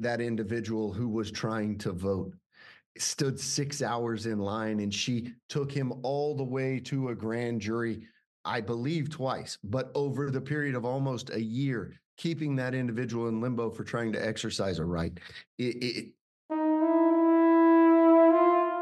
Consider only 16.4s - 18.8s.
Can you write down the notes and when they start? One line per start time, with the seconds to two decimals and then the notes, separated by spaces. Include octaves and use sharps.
16.51 D#4
16.81 E4
17.11 E4
18.31 F4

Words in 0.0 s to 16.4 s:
that individual who was trying to vote stood six hours in line and she took him all the way to a grand jury, I believe twice, but over the period of almost a year, keeping that individual in limbo for trying to exercise a right. It, it,